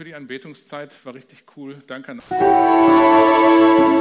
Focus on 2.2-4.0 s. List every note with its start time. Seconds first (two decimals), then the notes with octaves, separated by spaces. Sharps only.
2.31 F#4
2.40 E4 G4 A4 C#5
2.87 D4
3.78 C#4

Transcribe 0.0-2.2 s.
die Anbetungszeit, war richtig cool. Danke an